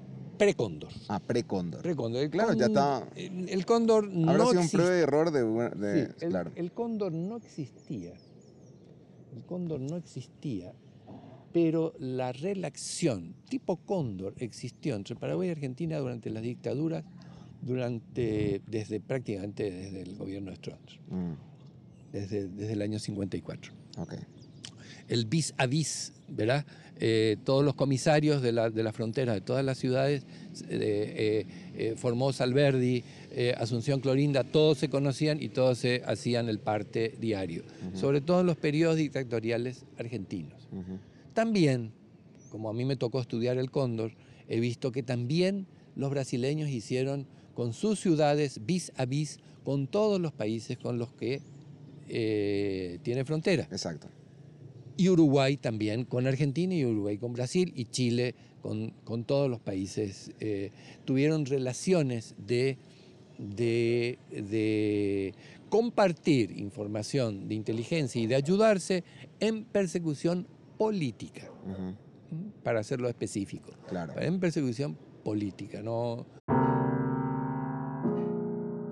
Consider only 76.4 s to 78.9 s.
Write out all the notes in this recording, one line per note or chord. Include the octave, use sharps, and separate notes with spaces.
D2 C3 G3 A#3
A#2 F3 G#3